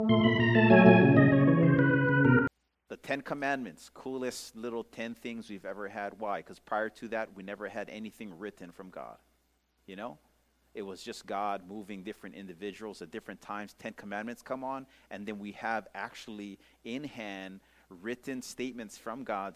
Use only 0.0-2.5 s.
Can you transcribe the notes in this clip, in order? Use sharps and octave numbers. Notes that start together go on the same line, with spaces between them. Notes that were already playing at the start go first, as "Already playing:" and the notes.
Already playing: A3
A#2 C6
A#2 B5
A#2 A#5
A3 A5
F#3 G#5
A#2 G#5
C#3
C#3 D#5
C#3 C#5
E3 C#5
C#3 C5
C#3 B4
C#3
C#3
B2 A#4